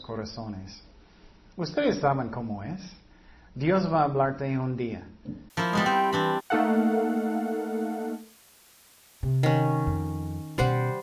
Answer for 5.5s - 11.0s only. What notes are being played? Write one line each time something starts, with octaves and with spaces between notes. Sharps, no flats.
F3 A#3 E4
G3 G#3 B3 G#4
C4 G5
E3 C4 D4 B5
A3 A#3 D#4 A4 F5 F#5
C3
D#3 C#4
F2
B2 G3 C#4 C5 F#5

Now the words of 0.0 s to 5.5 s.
corazones. Ustedes saben cómo es. Dios va a hablarte un día